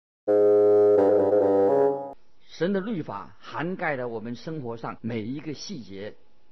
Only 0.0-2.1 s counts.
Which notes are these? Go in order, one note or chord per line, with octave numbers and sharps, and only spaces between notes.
G#2
G2
G#2
G2
G#2
G2
C#3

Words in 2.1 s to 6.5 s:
神的律法涵盖了我们生活上每一个细节，